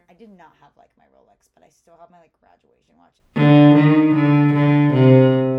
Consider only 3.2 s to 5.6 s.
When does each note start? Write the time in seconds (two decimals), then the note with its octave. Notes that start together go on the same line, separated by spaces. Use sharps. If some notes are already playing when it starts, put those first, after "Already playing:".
3.36 D3
3.75 D#3
4.15 D3
4.54 D3
4.94 C3